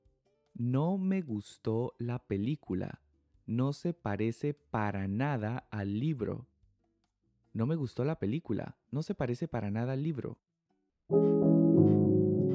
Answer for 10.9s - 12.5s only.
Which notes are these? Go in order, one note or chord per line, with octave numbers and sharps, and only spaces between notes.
E3 G#3 C#4 G#4
E3 G#3 C#4 G#4
G#2 D#3 F#3
G#2 D#3 F#3
C#3 F#3